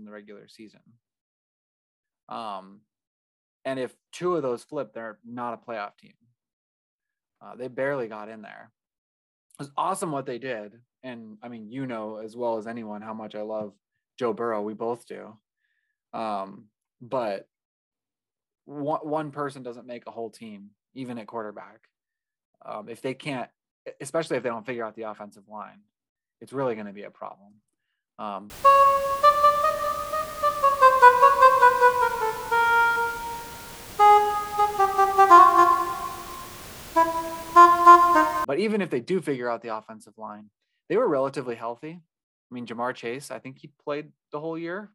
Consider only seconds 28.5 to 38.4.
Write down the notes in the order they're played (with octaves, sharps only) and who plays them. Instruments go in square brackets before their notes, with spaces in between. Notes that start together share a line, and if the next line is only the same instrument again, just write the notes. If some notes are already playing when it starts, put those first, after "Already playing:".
[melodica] C#5
D5
D5
D#5
D5
D#5
D5
C#5
C5
B4
C#5
C5
B4
B4
A#4
A4
A#4
G#4
G#4
G4
G4
G4
F4
F#4
F4
E4
F4
F4
D#4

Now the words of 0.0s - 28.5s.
in the regular season. Um, and if two of those flip, they're not a playoff team. Uh, they barely got in there. It was awesome what they did. And I mean, you know as well as anyone how much I love Joe Burrow. We both do. Um, but one, one person doesn't make a whole team, even at quarterback. Um, if they can't, especially if they don't figure out the offensive line, it's really going to be a problem. Um,